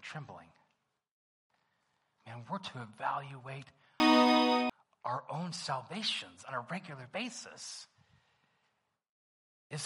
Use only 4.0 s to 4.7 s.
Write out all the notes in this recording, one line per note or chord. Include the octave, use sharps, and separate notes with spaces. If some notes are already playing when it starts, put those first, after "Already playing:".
Already playing: B3 D#4 F#4 D#6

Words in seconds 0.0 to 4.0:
trembling. Man, we're to evaluate